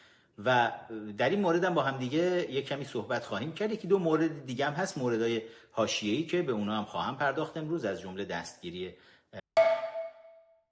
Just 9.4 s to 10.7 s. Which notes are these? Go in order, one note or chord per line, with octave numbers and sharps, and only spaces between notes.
E5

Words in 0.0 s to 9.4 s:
و در این مورد هم با هم دیگه یک کمی صحبت خواهیم کرد. یکی دو مورد دیگه هم هست موردهای حاشیه‌ای که به اونا هم خواهم پرداخت امروز از جمله دستگیری